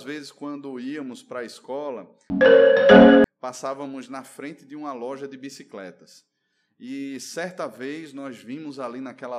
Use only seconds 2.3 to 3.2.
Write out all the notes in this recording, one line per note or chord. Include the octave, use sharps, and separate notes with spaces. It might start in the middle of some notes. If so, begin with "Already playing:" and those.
Already playing: G3 A#3 C#4
C5
A#4 C#5
C#5
G3 A#3 C#4 G#4 C5